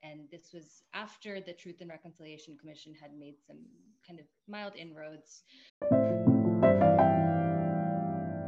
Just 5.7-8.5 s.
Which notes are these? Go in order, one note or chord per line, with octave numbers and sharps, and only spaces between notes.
D5
A2 C5 E5
F3
A2
F3
G2 C5 E5
E3 D5 F5
G2 E5 G5
E3